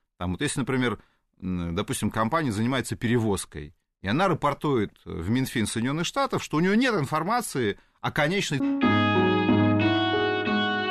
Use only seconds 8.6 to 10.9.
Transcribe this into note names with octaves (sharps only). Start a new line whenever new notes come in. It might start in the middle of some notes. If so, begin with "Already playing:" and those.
Already playing: C#4
G#2 G#4
F#3
G#2
E4 F#4
G#4
G#3 F#4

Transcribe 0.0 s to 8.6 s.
там, вот если, например, допустим, компания занимается перевозкой, и она рапортует в Минфин Соединенных Штатов, что у нее нет информации о конечной